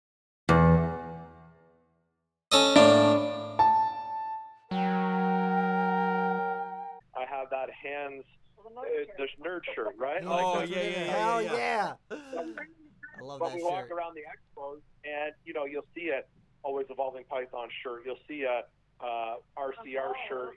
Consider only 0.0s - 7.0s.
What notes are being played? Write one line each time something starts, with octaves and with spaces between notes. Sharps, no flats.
E2
C#4 A4 D#5
A2 A#3 D4
A5
F#3 A#4 G5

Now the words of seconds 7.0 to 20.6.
I have that hands, Well, uh, the the nerd shirt, right? Oh, Like, yeah, yeah, yeah, Hell yeah. yeah! I love but that we walk around the expos, and you know, you'll see a always evolving Python shirt. You'll see a uh, RCR shirt.